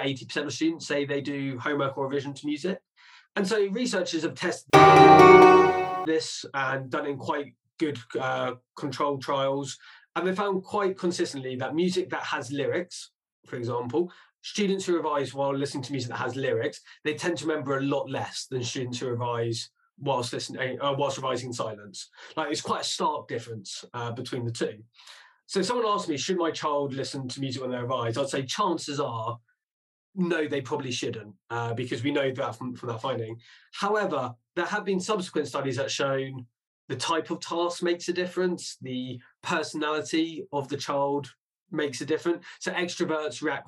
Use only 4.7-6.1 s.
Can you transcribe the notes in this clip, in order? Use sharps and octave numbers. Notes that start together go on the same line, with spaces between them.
F#2 D#3 F#3 G4
G4
F#4
F#4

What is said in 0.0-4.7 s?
80% of students say they do homework or revision to music. And so researchers have tested